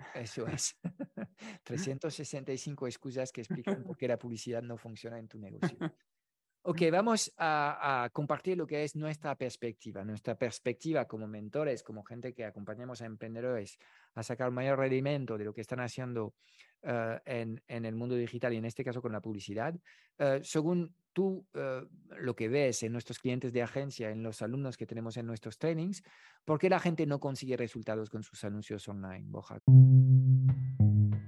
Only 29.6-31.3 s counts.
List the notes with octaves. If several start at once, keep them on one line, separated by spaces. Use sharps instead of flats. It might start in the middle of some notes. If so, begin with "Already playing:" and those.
C3
G#2